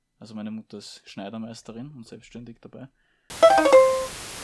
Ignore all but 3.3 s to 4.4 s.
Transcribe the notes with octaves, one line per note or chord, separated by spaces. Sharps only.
E5
G5
D#4
C#5
C5